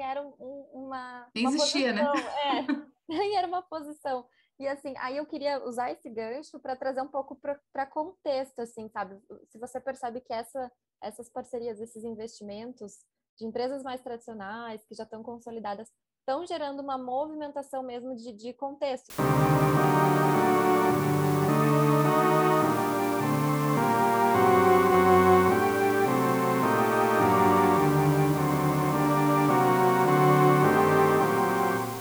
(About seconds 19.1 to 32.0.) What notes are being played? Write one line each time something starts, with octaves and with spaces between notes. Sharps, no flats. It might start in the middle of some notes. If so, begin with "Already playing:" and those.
D2 C3 D#3 G3
D3 F#3 A#3 D#4 G4
A#2 F#3 A3 D4 F#4
G2 D3 F#3
D3 A3 D#4
D#3 A3 D#4 F#4
A#2 G3 D4
D3 A3 C4
A#2 G3 A#3
G2 F#3 C4 F#4
F#2 F#3 C4 F#4
A2 G3 D4 G4
C3 F#3 A3 C4
A#2 A3 D#4 G4
G2 F#3 A#3 D4
D#2 D3 G3
D#2 D3 F#3 C4
D3 G3 A#3 D4
C3 F#3 A#3 F#4
D3 F#3 C4 F#4
G2 D#3 A3 C4 G4
A#2 F#3 C4 G4